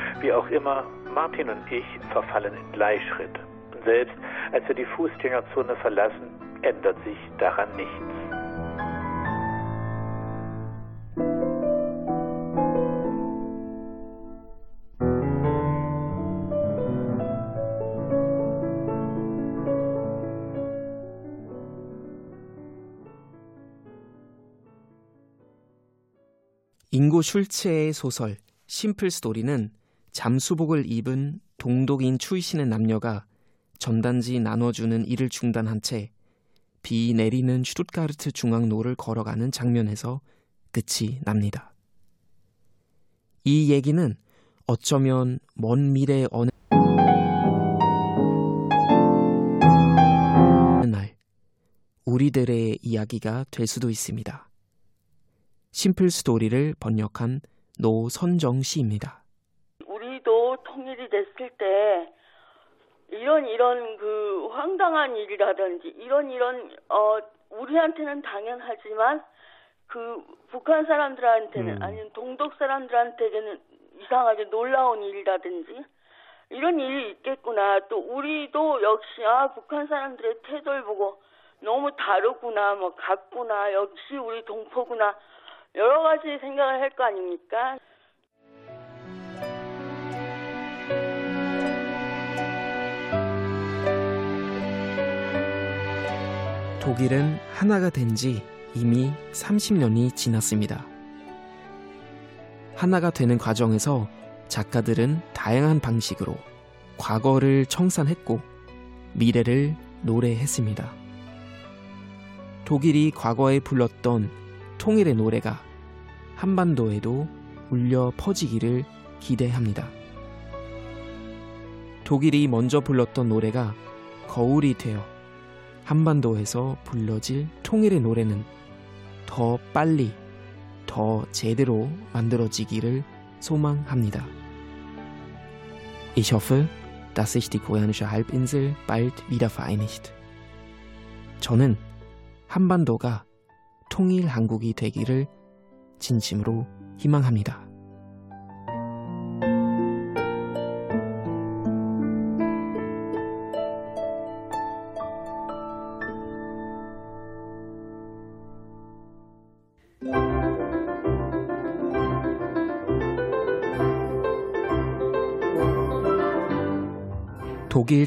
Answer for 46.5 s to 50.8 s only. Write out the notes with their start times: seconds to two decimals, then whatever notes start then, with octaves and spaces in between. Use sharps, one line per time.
46.71 F#2 C#3 E3 G#3 B3 G#5
46.98 G5
47.07 F#5
47.44 G#2 E3 G3
47.80 A#5
48.17 D#3 G#3 C#4
48.71 G#5
48.89 C3 F3 A3 D4 A5
49.61 E2 C3 E3 G#5
49.97 G5
50.34 E2 C3 F3